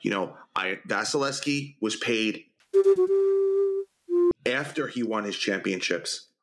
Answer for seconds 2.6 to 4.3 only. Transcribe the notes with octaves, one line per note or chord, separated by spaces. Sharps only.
G4
G4
F#4
G4
F4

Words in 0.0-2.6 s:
you know, I Vasilevskiy was paid